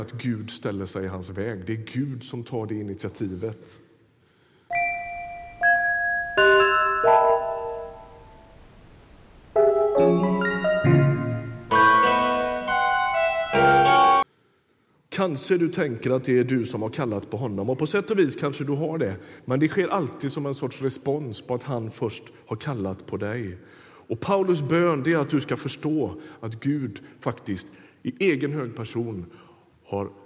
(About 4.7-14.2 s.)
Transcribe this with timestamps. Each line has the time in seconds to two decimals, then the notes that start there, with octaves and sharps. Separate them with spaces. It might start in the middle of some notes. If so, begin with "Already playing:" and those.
4.71 F5 B6 D7
5.61 F5 G#6
6.37 G4 D#5 C6 F#6 A6 F7
6.60 E6 G#6 E7
7.04 A#4 D#5 E5 G5 A5 B5
9.56 G4 G#4 E5
9.95 F3 C#4 G#4 C#5
10.20 F#3 B5
10.41 F6 A#6
10.64 D#5 F6
10.84 A#2 C#3 E3 F4
11.71 A2 B4 C5 B5 C#6 G6
12.03 B3 D#5 E5
12.68 F#5 G5 C6
13.13 E5
13.53 C#2 A#4 G5 F6
13.85 C#4 F#4 G#5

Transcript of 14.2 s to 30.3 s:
Kanske du tänker att det är du som har kallat på honom och på sätt och vis kanske du har det. Men det sker alltid som en sorts respons på att han först har kallat på dig. Och Paulus bön är att du ska förstå att Gud faktiskt i egen hög person har